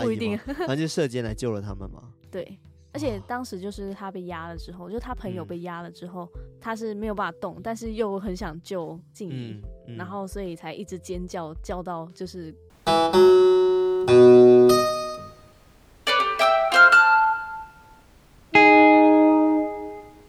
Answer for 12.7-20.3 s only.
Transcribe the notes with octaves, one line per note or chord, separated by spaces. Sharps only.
E3
F#3
B2
D#5
B4 C#5 D5
G4
E5 G5 D#6 E6
F4 C5 F6
A5 F6 F#6
D#4 G#4